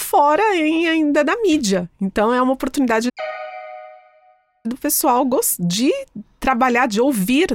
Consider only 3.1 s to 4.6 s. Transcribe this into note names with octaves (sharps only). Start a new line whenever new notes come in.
D#5 F#5 C7 D7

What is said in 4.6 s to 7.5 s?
do pessoal de trabalhar, de ouvir,